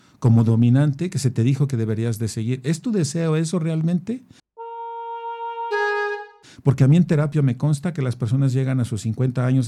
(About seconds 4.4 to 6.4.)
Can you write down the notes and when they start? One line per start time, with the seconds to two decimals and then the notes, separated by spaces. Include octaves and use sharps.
4.59 A#4
5.71 G#4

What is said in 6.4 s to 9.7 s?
Porque a mí en terapia me consta que las personas llegan a sus 50 años